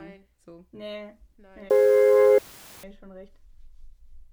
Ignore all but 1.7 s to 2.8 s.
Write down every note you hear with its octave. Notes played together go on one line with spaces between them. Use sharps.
G#4 C5